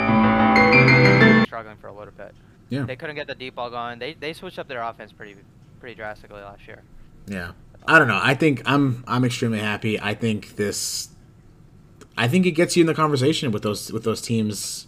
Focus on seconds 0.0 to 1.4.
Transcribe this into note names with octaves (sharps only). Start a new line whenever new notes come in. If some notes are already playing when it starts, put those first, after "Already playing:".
Already playing: A1 D7
A2
A1
A1
E3 C7
C3 D7
E3 C7
G3 C7
A3 A6